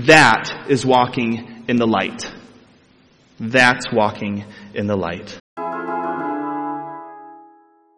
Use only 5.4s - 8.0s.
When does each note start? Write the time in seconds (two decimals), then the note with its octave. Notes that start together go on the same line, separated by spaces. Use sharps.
5.57 F2 E4 G#4
5.72 F4 A4
5.87 E4 G#4
6.03 D4 F4
6.15 E3
6.19 D3 E4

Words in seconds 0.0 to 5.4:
That is walking in the light. That's walking in the light.